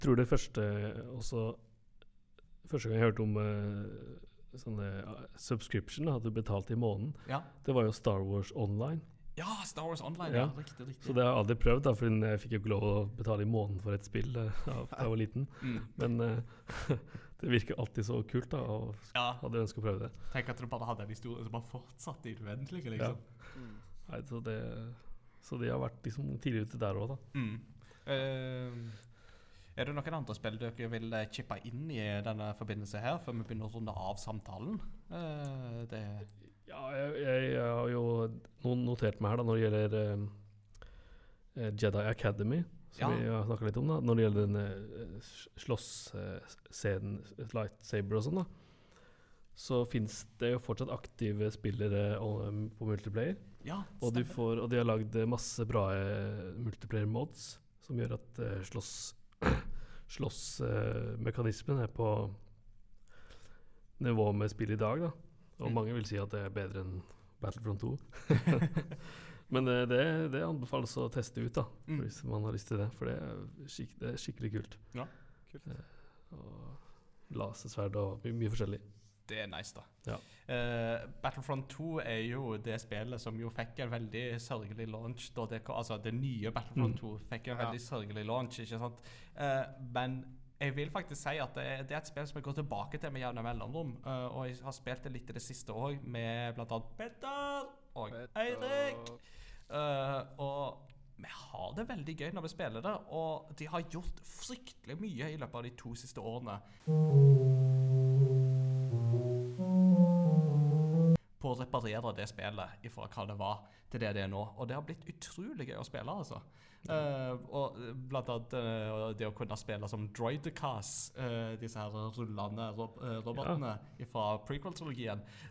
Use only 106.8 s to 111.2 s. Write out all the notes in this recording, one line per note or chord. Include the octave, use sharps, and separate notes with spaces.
D#3
C#3
C3
C3
C3
C#3
C3
A#2
B2
F#3
F3
D#3
D3
D#3
E3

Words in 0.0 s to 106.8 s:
tror det første også Første gang jeg hørte om uh, sånne uh, subscription, at du betalte i måneden, Ja, det var jo Star Wars Online. ja Star Wars Online. Ja. Ja. Riktig, riktig. Så det har jeg aldri prøvd, da, for jeg fikk jo ikke lov å betale i måneden for et spill eh, da jeg var liten. Mm. Men eh, det virker alltid så kult, da, og Ja, hadde ønsket å prøve det. Tenk at du bare hadde en historie som bare fortsatte i det uendelige, liksom. Mm. Nei, så, det så de har vært liksom tidlig ute der òg, da. Mm. Uh, er det noen andre spill dere vil eh, chippe inn i denne forbindelse her, før vi begynner å runde av samtalen? Uh, det Ja, jeg, jeg, jeg har jo no- notert meg her da når det gjelder eh, Jedi Academy, som Ja. vi har snakka litt om. da Når det gjelder den eh, slåssscenen, lightsaber og sånn, da. Så fins det jo fortsatt aktive spillere eh, på multiplayer. Ja, Og, du stemmer. får, og de har lagd eh, masse bra eh, multiplayer mods som gjør at eh, slåss slåssmekanismen er på nivå med spill i dag, da. Og Mm. mange vil si at det er bedre enn Battlefront 2. Men det, det, det anbefales å teste ut, da, Mm. hvis man har lyst til det. For det er, skik det er skikkelig kult. Ja, Kult. Og lasersverd og my mye forskjellig. Det er nice, da. Ja. Uh, Battlefront 2 er jo det spillet som jo fikk en veldig sørgelig launch. Da det, altså det nye Battlefront Mm. 2 fikk en Ja. veldig sørgelig launch, ikke sant? Uh, men jeg vil faktisk si at det, det er et spill som jeg går tilbake til med jevne mellomrom. Uh, og jeg har spilt det litt i det siste òg, med annet Petter og Eirik. Eh, og vi har det veldig gøy når vi spiller det, og de har gjort fryktelig mye i løpet av de to siste årene